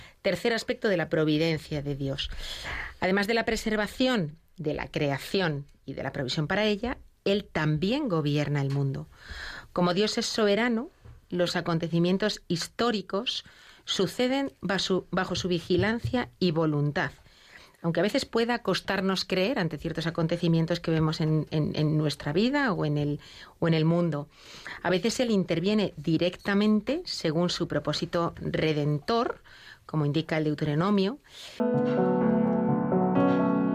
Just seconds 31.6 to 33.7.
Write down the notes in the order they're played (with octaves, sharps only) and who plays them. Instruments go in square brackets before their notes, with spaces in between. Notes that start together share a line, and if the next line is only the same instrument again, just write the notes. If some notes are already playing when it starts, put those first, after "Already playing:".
Already playing: [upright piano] A3 [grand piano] B3
[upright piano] D3
F#3
D2
D2
D3
F#3
[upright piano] B2 [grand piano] C#4
[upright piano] A3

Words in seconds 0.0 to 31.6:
Tercer aspecto de la providencia de Dios. Además de la preservación de la creación y de la provisión para ella, Él también gobierna el mundo. Como Dios es soberano, los acontecimientos históricos suceden bajo su, vigilancia y voluntad. Aunque a veces pueda costarnos creer ante ciertos acontecimientos que vemos en, nuestra vida o en, el, o en el mundo. A veces Él interviene directamente según su propósito redentor, como indica el Deuteronomio.